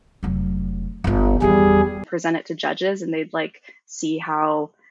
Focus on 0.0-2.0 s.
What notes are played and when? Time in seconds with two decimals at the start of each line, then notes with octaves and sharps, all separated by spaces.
0.23 F1 F#3
1.04 G1 F4
1.42 E2 D#3 G3 G#4